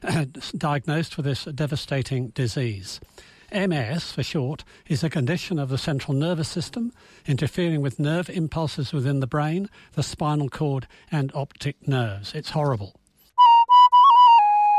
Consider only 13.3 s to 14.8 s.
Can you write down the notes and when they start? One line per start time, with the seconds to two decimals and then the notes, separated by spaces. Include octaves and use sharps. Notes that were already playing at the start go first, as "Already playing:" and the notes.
13.38 B5
13.46 A#5
13.69 B5
13.93 B5
14.04 C#6
14.10 A#5
14.16 B5
14.27 A#5
14.39 G#5